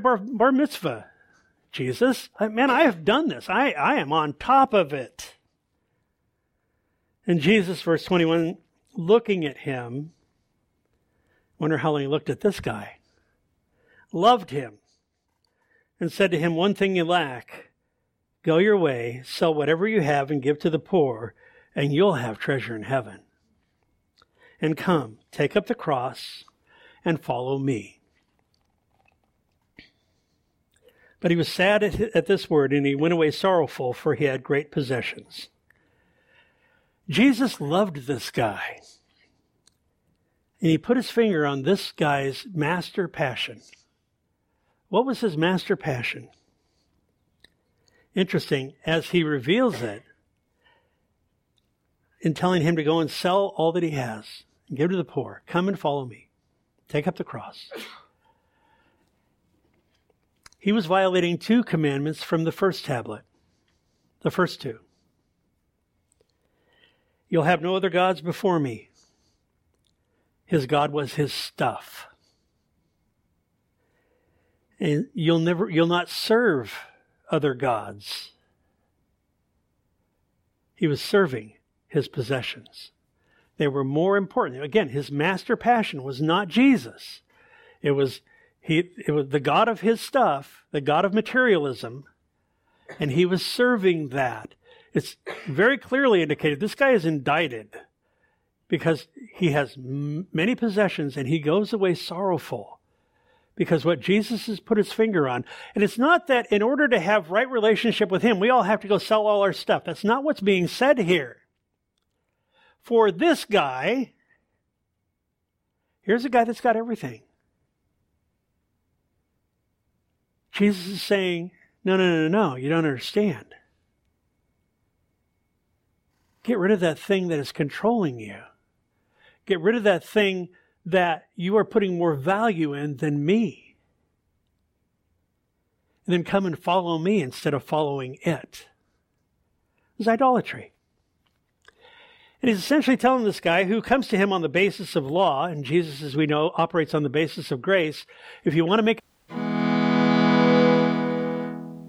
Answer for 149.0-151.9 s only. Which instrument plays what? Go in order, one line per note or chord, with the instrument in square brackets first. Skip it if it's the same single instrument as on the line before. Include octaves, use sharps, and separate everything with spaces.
[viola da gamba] E3 G#3 B3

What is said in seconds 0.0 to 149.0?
bar, bar mitzvah. Jesus, man, I have done this. I, I am on top of it. And Jesus, verse 21, looking at him, wonder how long he looked at this guy, loved him and said to him, One thing you lack. Go your way, sell whatever you have and give to the poor, and you'll have treasure in heaven. And come, take up the cross and follow me. But he was sad at, this word, and he went away sorrowful, for he had great possessions. Jesus loved this guy. And he put his finger on this guy's master passion. What was his master passion? Interesting, as he reveals it, in telling him to go and sell all that he has and give to the poor, come and follow me, take up the cross. He was violating two commandments from the first tablet, the first two. You'll have no other gods before me. His God was his stuff. And you'll never, you'll not serve other gods. He was serving his possessions. They were more important. Again, his master passion was not Jesus. It was he it was the God of his stuff, the God of materialism, and he was serving that. It's very clearly indicated this guy is indicted because he has m- many possessions and he goes away sorrowful because what Jesus has put his finger on. And it's not that in order to have right relationship with him, we all have to go sell all our stuff. That's not what's being said here. For this guy, here's a guy that's got everything. Jesus is saying, no, no, no, no, you don't understand. Get rid of that thing that is controlling you. Get rid of that thing that you are putting more value in than me. And then come and follow me instead of following it. It's idolatry. And he's essentially telling this guy who comes to him on the basis of law, and Jesus, as we know, operates on the basis of grace. If you want to make